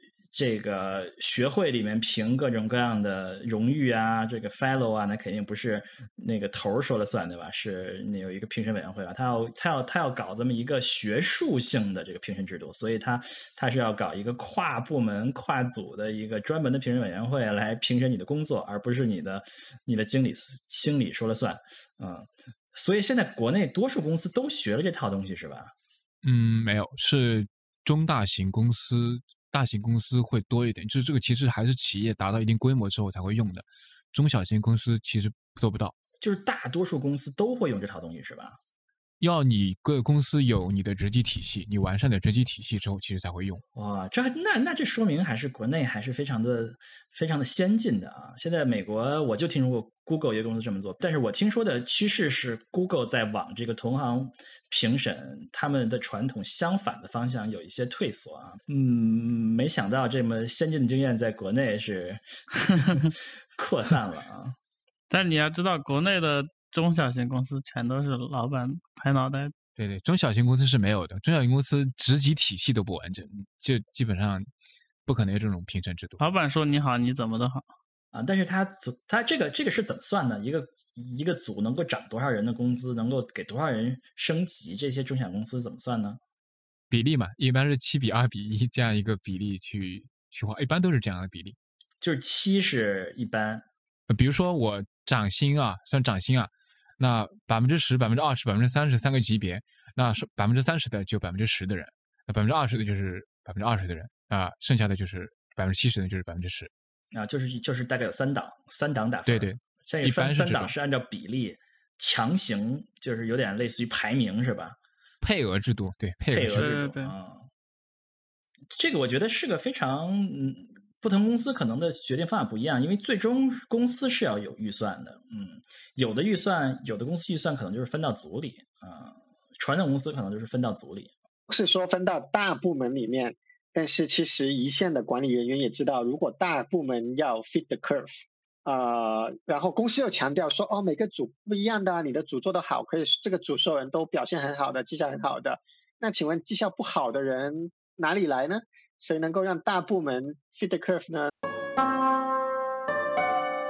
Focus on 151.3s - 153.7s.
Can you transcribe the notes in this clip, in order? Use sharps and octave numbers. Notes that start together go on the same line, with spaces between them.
C#5
C4
D5
F#5